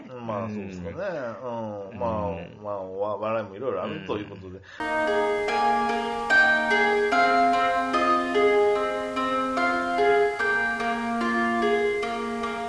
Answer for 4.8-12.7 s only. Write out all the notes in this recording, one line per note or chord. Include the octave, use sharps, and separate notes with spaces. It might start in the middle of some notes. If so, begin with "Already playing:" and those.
Already playing: A#3 D#4 D#5
G#4
A#3 G#5
A#3
D#4 G5
G#4
C4 F5
C4
F4 D#5
G#4
C4
C4
F4 F5
G#4
A#3 G5
A#3
F4
G#4
A#3
A#3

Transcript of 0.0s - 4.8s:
まあ、そうですかね。うん。まあ、まあ、わ笑いもいろいろあるということで、